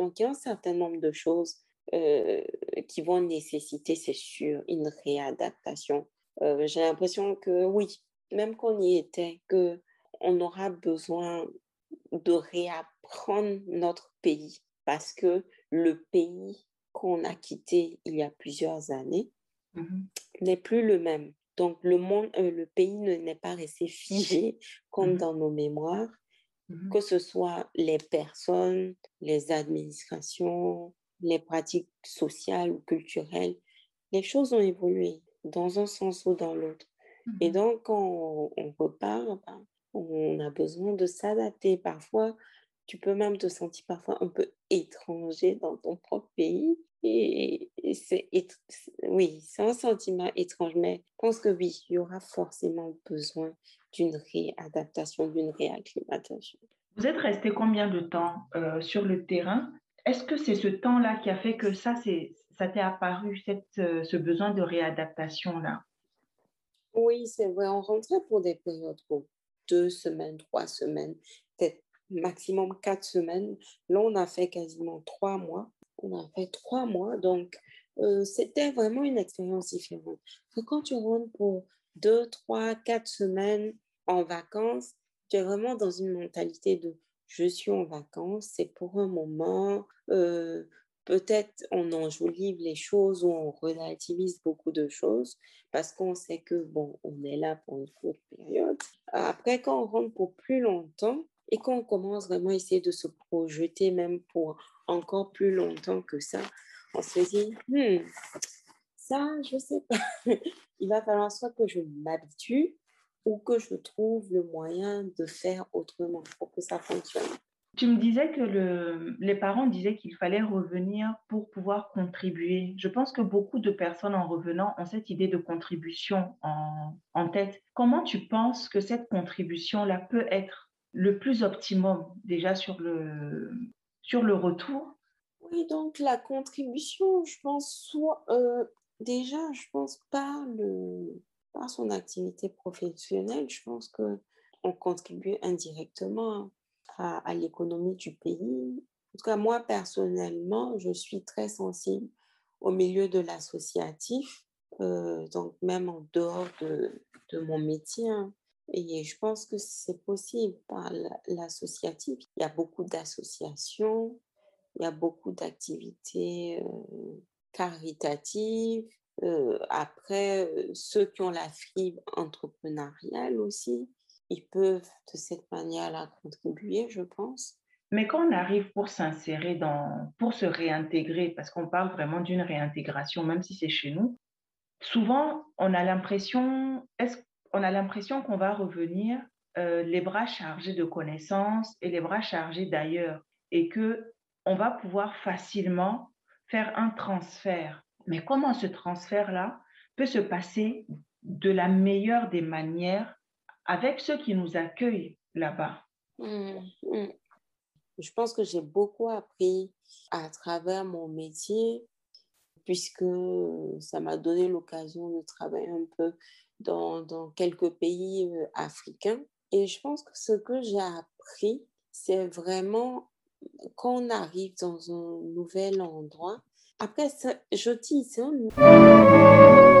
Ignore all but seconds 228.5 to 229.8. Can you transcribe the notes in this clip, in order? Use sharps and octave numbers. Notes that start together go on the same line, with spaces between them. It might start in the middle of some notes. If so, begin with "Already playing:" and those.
C#3 F#3 A3 E4 D5
A2 E3 G#3 D4 C#5
B2